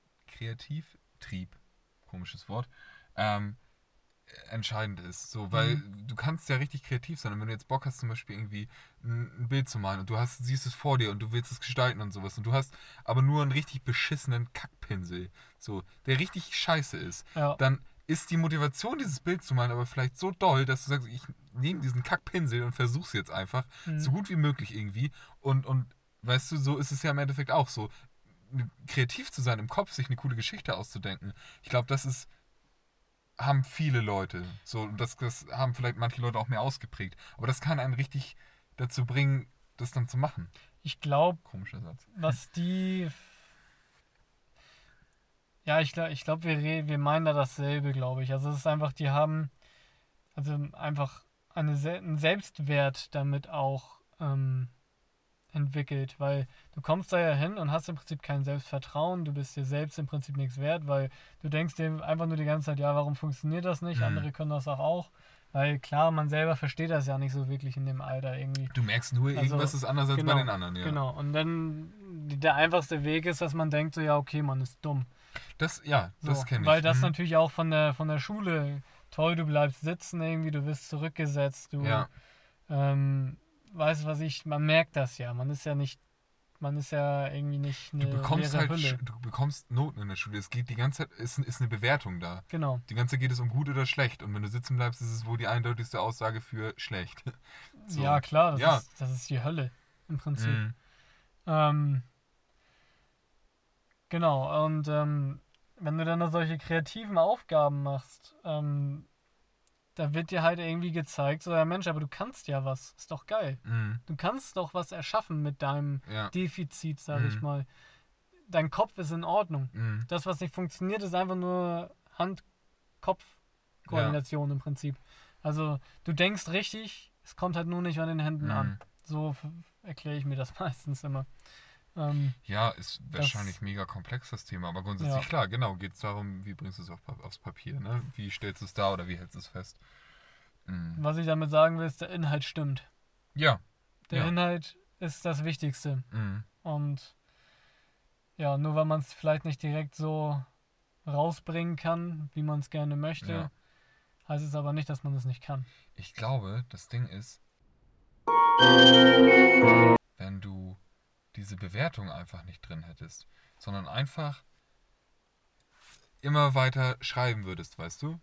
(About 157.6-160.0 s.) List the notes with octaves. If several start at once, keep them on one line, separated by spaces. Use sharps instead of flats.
A#4 C#6
B2 F3 C4 G4 B4 G6 G7
A#4
F#4 C#7
A#2 E3 A#4 B4